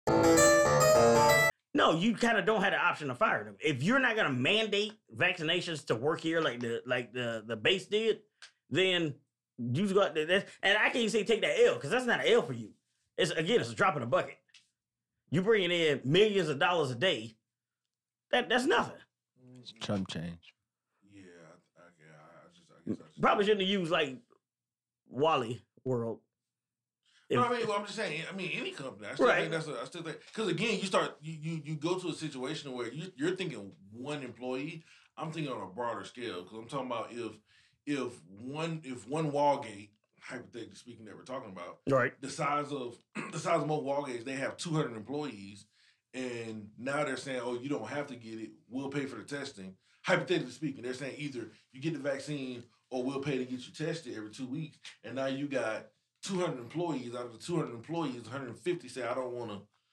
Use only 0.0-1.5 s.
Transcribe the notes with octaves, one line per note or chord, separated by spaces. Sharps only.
A1
E3
D5
D2
D#5
A#2
D3
E5